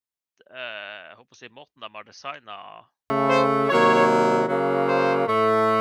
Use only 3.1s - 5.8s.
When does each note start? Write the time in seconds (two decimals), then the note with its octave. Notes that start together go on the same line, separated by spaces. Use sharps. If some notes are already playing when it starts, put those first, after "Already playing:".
Already playing: C#3 A3
3.29 C5
3.69 C3 D#3 F#3 A#3 C#5
4.48 C#3 F#3 A#3
4.87 C5
5.27 A2 A3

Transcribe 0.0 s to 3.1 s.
eh, jeg håper å si, måten de har designa